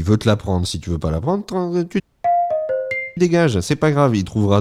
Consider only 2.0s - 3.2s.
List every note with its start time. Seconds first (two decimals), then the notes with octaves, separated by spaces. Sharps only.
2.24 F5
2.50 D#5
2.69 C5
2.91 C7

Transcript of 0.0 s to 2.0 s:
veut te l'apprendre. Si tu veux pas l'apprendre, tu